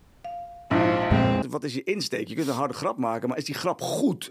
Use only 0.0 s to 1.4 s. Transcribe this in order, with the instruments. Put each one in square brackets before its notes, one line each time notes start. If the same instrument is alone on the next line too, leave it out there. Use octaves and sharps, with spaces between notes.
[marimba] F5
[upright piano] A#1 G#2 [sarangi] F3 [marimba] E4
[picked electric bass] F2 A#2 G#3 [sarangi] C4